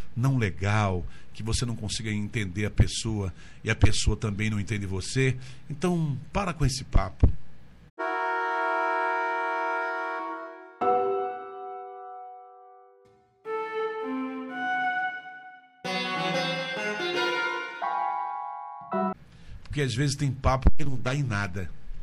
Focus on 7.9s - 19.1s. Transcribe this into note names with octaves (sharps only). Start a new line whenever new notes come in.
E4 F#4 A#4
G4 B4 F#5 E6
A4
C4
F#5
F#3 B3
E3 F#3
C4
G#3
F4
F4 A#4 B4
F5 G5 G#5 B5 C#6
G3 F#4 E5 F#5 B5 E6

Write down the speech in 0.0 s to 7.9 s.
não legal, que você não consiga entender a pessoa e a pessoa também não entende você, então para com esse papo.